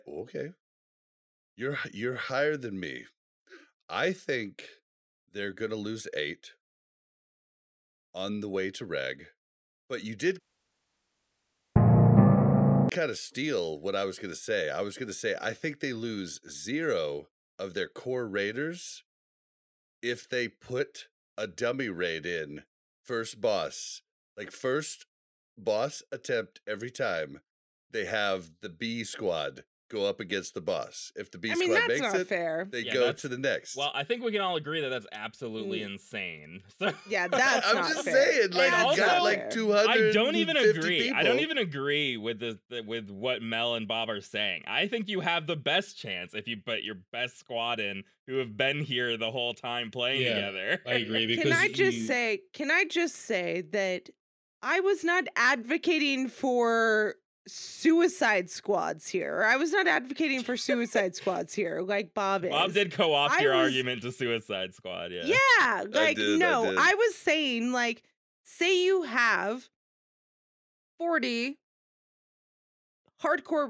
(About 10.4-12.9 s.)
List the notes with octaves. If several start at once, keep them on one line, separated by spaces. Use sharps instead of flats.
A#2 D3 F3 G#3
A2 C#3 G3 B3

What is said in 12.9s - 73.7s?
kind of steal what I was gonna say. I was gonna say I think they lose zero of their core raiders if they put a dummy raid in first boss, like first boss attempt every time. They have the B squad go up against the boss. If the B I mean, squad that's makes not it, fair. they Yeah, go to the next. Well, I think we can all agree that that's absolutely Mm. insane. So Yeah, that's I'm not just fair. saying, like And you got also- like two hundred. I don't even agree. I don't even agree with the, the with what Mel and Bob are saying. I think you have the best chance if you put your best squad in who have been here the whole time playing Yeah. together. I agree because Can I just you- say, can I just say that I was not advocating for suicide squads here. I was not advocating for suicide squads here, like Bob is. Bob did co-opt I your was- argument to Suicide Squad. Yeah. Yeah, like did, I no, did. I was saying like say you have 40 hardcore